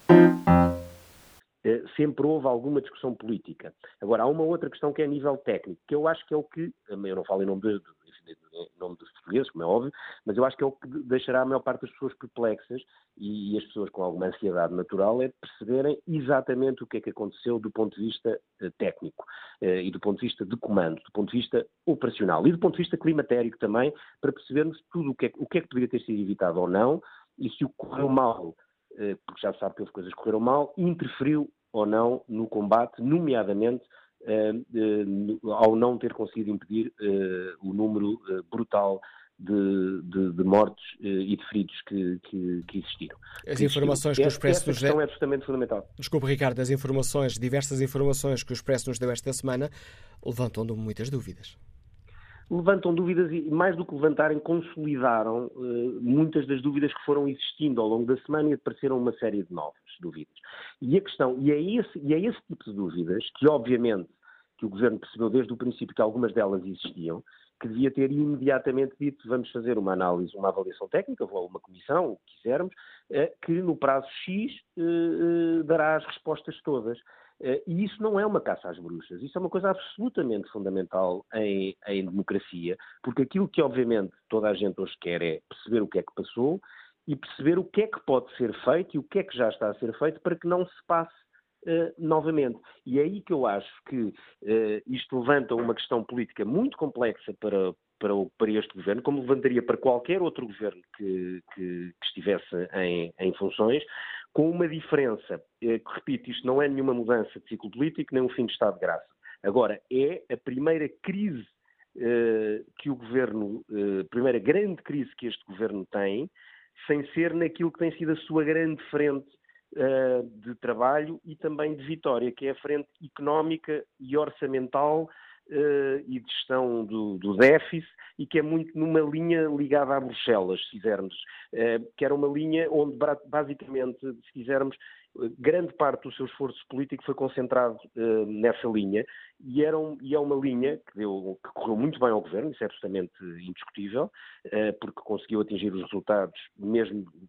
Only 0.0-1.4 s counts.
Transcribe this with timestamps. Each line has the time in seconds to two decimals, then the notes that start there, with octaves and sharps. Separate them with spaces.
0.09 F3 C4 D#4
0.47 F2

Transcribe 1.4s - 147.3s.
eh, sempre houve alguma discussão política. Agora, há uma outra questão que é a nível técnico, que eu acho que é o que, eu não falo em nome de, em nome dos portugueses, como é óbvio, mas eu acho que é o que deixará a maior parte das pessoas perplexas e, as pessoas com alguma ansiedade natural é perceberem exatamente o que é que aconteceu do ponto de vista técnico e do ponto de vista de comando, do ponto de vista operacional e do ponto de vista climatérico também, para percebermos tudo o que é, o que, é que poderia ter sido evitado ou não e se o correu mal, uh, porque já sabe que houve coisas correram mal, interferiu ou não no combate, nomeadamente uh, ao não ter conseguido impedir uh, o número brutal de, de, de, mortes e de feridos que, que, que existiram. As informações que o Expresso nos deu... é absolutamente fundamental. Desculpe, Ricardo, as informações, diversas informações que o Expresso nos deu esta semana levantam muitas dúvidas levantam dúvidas e, mais do que levantarem, consolidaram uh, muitas das dúvidas que foram existindo ao longo da semana e apareceram uma série de novas dúvidas. E a questão, e é esse, e é esse tipo de dúvidas que, obviamente, que o Governo percebeu desde o princípio que algumas delas existiam, que devia ter imediatamente dito vamos fazer uma análise, uma avaliação técnica, ou uma comissão, o que quisermos, uh, que no prazo X uh, dará as respostas todas. Eh, e isso não é uma caça às bruxas, isso é uma coisa absolutamente fundamental em, em, democracia, porque aquilo que obviamente toda a gente hoje quer é perceber o que é que passou e perceber o que é que pode ser feito e o que é que já está a ser feito para que não se passe uh, novamente. E é aí que eu acho que uh, isto levanta uma questão política muito complexa para, para, para, este governo, como levantaria para qualquer outro governo que, que, que estivesse em, em, funções, com uma diferença, eh, que repito, isto não é nenhuma mudança de ciclo político, nem um fim de estado de graça. Agora, é a primeira crise eh, que o governo, eh, primeira grande crise que este governo tem, sem ser naquilo que tem sido a sua grande frente de trabalho e também de vitória, que é a frente económica e orçamental e de gestão do, do, déficit e que é muito numa linha ligada a Bruxelas, se quisermos, uh, que era uma linha onde basicamente, se quisermos, grande parte do seu esforço político foi concentrado uh, nessa linha e, era um, e, é uma linha que, deu, que, correu muito bem ao governo, isso é absolutamente indiscutível, uh, porque conseguiu atingir os resultados mesmo